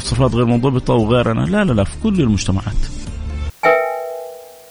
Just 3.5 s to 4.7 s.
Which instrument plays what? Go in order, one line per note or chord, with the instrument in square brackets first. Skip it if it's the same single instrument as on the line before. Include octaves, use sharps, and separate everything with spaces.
[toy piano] A#4 B4 E5 G5 G#5